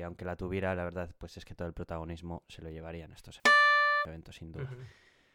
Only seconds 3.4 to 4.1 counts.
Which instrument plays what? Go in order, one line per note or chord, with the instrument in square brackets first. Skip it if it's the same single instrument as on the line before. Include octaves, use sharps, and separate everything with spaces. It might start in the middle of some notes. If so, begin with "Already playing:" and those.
[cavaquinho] D5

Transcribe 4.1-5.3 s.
eventos sin duda.